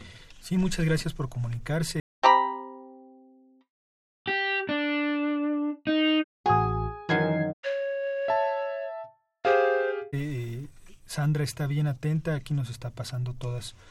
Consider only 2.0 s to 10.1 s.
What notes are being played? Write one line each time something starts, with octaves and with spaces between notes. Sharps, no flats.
C4 G4 A#5 B5
G4
D4
D#4
A1 F#4 G#4 G#5 D#6
F#2 D#3 E3 F#3 G#6 C7
C#5
E5 A5
G4 G#4 C5 F5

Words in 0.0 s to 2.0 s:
Sí, muchas gracias por comunicarse.